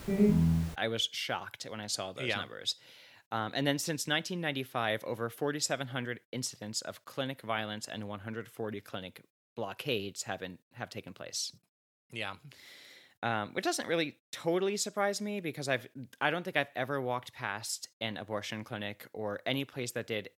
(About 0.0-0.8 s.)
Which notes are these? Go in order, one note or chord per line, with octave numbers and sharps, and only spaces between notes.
G3
G#3
E2